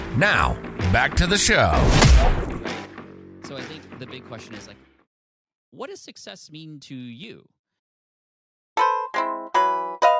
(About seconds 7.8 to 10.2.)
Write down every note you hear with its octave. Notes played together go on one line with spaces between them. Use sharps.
A4 B4 C5
G#3 C4 E4
E3 F#3 B4
B4 D#5 F5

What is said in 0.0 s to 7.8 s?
Now, back to the show. So I think the big question is like, what does success mean to you?